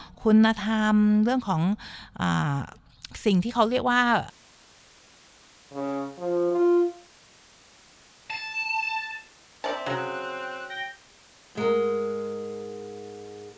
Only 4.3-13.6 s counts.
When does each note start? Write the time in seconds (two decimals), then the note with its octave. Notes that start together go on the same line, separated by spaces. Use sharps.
5.72 C#3
6.18 F3
6.52 F4
8.30 A5
9.64 C4 D5 E5 A5
9.86 C#3 F#3 F#6
10.70 G5 A#6
11.55 G#2 G#3 A#4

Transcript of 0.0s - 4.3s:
คุณธรรม เรื่องของอสิ่งที่เขาเรียกว่า